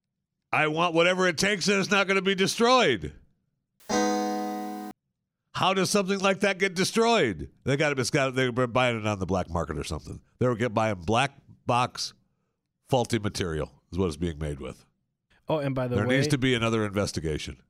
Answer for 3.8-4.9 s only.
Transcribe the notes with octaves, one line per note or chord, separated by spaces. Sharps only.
G#3 B3 D#4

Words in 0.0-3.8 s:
I want whatever it takes, and it's not going to be destroyed.